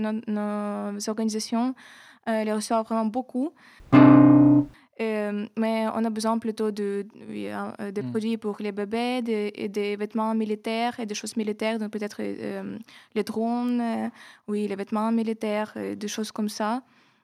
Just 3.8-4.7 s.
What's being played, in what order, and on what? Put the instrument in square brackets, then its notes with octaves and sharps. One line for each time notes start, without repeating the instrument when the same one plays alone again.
[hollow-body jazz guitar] C3 C4 D4 D#4